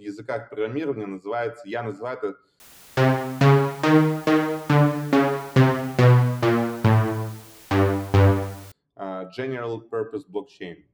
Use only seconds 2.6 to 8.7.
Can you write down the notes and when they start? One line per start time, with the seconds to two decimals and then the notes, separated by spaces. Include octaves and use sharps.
2.97 C3
3.41 C#3
3.83 D#3
4.27 D#3
4.70 D3
5.13 C#3
5.56 C3
5.99 B2
6.43 A#2
6.84 A2
7.71 G2
8.14 G2